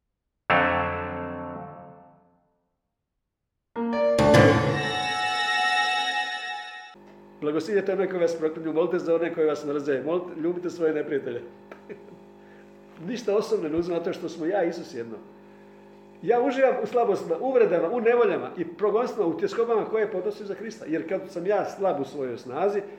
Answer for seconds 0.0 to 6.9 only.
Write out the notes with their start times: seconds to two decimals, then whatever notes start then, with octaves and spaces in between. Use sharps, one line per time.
0.50 F2 D3 F#3 A3
3.76 A#3
3.93 D5
4.18 D2 D4
4.34 F2 G#2 D3 C#4 B4
4.71 F#5 G#5 E6 A6 A#6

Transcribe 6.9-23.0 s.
Blagosilje to je onaj koji vas proklinju, molite za one koji vas mrze, molite, ljubite svoje neprijatelje. Ništa osobno ne uzima to što smo ja Isus jedno. Ja uživam u slabostima, uvredama, u nevoljama i progonstvima, u tjeskobama koje podnosim za Krista. Jer kad sam ja slab u svojoj snazi,